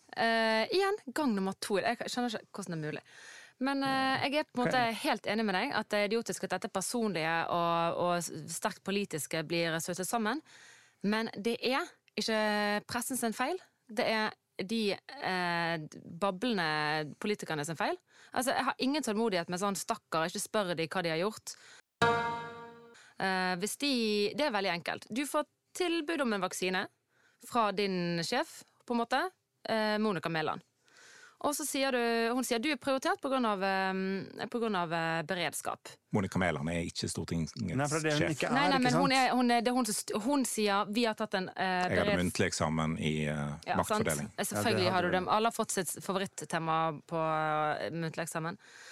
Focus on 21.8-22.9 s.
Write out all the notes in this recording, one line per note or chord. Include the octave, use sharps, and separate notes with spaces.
A#3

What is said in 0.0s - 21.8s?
Eh, igjen, gang nummer to. Jeg skjønner ikke hvordan det er mulig. Men eh, jeg er på en måte helt enig med deg at det er idiotisk at dette personlige og, og sterkt politiske blir støttet sammen. Men det er ikke pressen sin feil. Det er de eh, bablende politikerne sin feil. Altså, Jeg har ingen tålmodighet med sånn 'stakkar, ikke spør de hva de har gjort'.